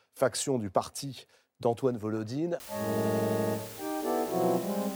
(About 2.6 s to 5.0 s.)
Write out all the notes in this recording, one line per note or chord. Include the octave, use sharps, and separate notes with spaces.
F#2 A2 G#3 C#5 D#5 A5
D#4 G4 G5
B3 E4 G4 A4 D5
B2 F3 F#3 C4 E4 F#4
G3 G#3 C4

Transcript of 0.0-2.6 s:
factions du parti d'Antoine Volodine.